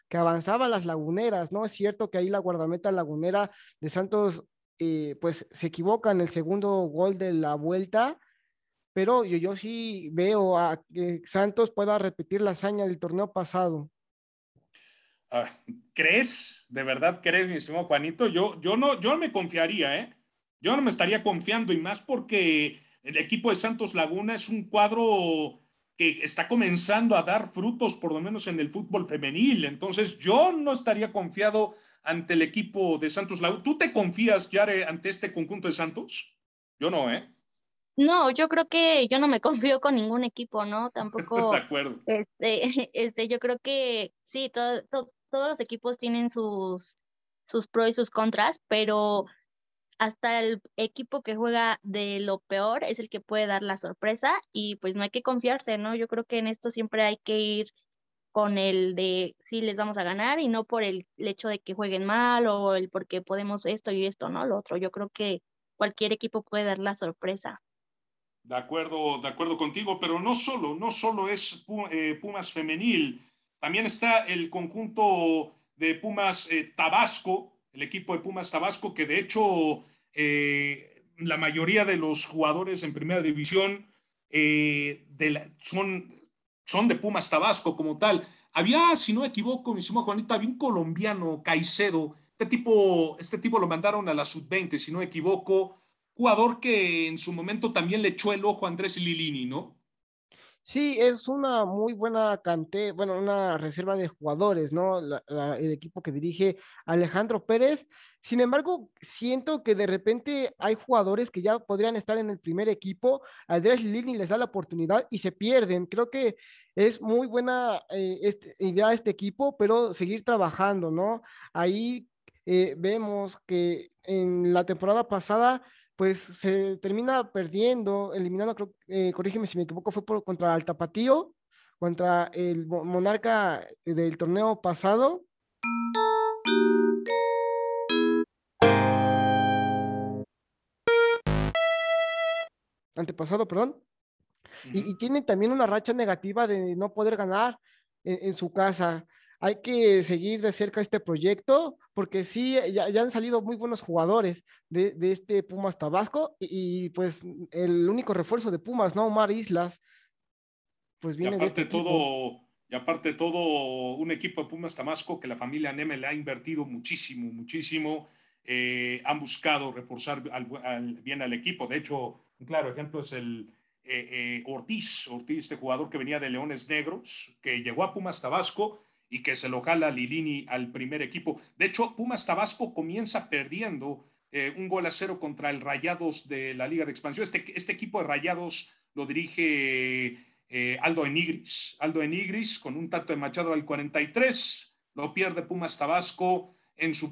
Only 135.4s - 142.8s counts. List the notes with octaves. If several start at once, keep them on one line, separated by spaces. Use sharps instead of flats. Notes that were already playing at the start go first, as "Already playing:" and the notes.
A#3 E6
A4 A5 A#5 E6
A#3 D#4 F#4 G4
A#4 C#5 A#5
B3 E4 G#4
G#2 C3 G#3 A#3 G5
A#4
G#1
E5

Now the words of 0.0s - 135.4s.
que avanzaban las laguneras, ¿no? Es cierto que ahí la guardameta lagunera de Santos, eh, pues se equivoca en el segundo gol de la vuelta, pero yo, yo sí veo a que Santos pueda repetir la hazaña del torneo pasado. Ah, ¿Crees? ¿De verdad crees, mi estimado Juanito? Yo, yo, no, yo no me confiaría, ¿eh? Yo no me estaría confiando y más porque el equipo de Santos Laguna es un cuadro que está comenzando a dar frutos, por lo menos en el fútbol femenil. Entonces, yo no estaría confiado ante el equipo de Santos Laguna. ¿Tú te confías, Yare, ante este conjunto de Santos? Yo no, ¿eh? No, yo creo que yo no me confío con ningún equipo, ¿no? Tampoco. de acuerdo. Este, este, yo creo que sí, todo, todos los equipos tienen sus, sus pros y sus contras, pero hasta el equipo que juega de lo peor es el que puede dar la sorpresa y pues no hay que confiarse, ¿no? Yo creo que en esto siempre hay que ir con el de sí les vamos a ganar y no por el, el hecho de que jueguen mal o el porque podemos esto y esto, ¿no? Lo otro, yo creo que cualquier equipo puede dar la sorpresa. De acuerdo, de acuerdo contigo, pero no solo, no solo es eh, Pumas femenil, también está el conjunto de Pumas eh, Tabasco, el equipo de Pumas Tabasco, que de hecho eh, la mayoría de los jugadores en primera división son, son de Pumas Tabasco como tal. Había, si no me equivoco, mi estimado Juanita, había un colombiano, Caicedo, este tipo, este tipo lo mandaron a la sub-20, si no me equivoco, jugador que en su momento también le echó el ojo a Andrés Lilini, ¿no? Sí, es una muy buena cante, bueno, una reserva de jugadores, ¿no? el equipo que dirige Alejandro Pérez. Sin embargo, siento que de repente hay jugadores que ya podrían estar en el primer equipo. Andrés Lilini les da la oportunidad y se pierden. Creo que es muy buena eh, este, idea este equipo, pero seguir trabajando, ¿no? Ahí eh, vemos que en la temporada pasada pues se termina perdiendo, eliminando, creo, eh, corrígeme si me equivoco, fue por, contra el Tapatío, contra el Monarca del torneo pasado,